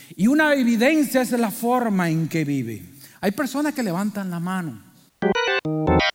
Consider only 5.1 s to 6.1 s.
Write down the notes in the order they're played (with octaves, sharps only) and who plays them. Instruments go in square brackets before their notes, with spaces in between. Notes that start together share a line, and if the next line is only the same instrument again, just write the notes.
[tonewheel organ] F#3 G#3 G4
A#4 B4 F#6
G4 C5 F#5 A5
D#3
E2 D#3 F#3 C4 A4
D#5 F5 G5 B5 C#6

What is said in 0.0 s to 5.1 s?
Y una evidencia es la forma en que vive. Hay personas que levantan la mano,